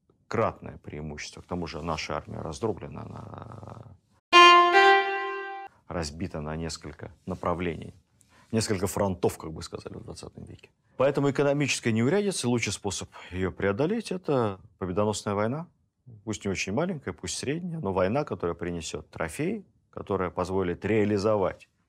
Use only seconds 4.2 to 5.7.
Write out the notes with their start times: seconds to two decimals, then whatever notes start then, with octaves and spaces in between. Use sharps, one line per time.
4.33 F4
4.73 G4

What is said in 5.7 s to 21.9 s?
разбита на несколько направлений. Несколько фронтов, как бы сказали в 20 веке. Поэтому экономическая неурядица, лучший способ ее преодолеть– это победоносная война. Пусть не очень маленькая, пусть средняя, но война, которая принесет трофей, которая позволит реализовать